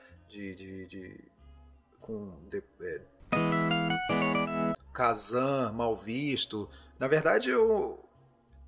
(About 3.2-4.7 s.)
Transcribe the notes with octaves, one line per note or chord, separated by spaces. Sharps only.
E3 G#3 B3 D#5
E5
F5
F#5
E3 G#3 B3 D5
C#5
D5
E5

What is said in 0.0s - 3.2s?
de, de, de com de, é,